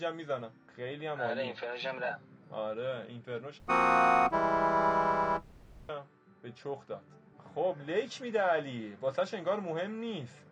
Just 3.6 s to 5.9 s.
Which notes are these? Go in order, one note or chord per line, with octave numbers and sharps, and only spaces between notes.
F3 A#3 C4 F#4 F#5 D#6
E3 G3 G#3 E4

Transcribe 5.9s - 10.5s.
هم به چخ داد. خب leak میده علی. واسهش انگار مهم نیست.